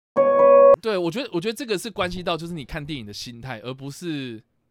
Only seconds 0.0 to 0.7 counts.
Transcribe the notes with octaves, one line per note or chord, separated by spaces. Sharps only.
B2 C#5
B4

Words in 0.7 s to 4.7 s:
对，我觉得我觉得这个是关系到就是你看电影的心态，而不是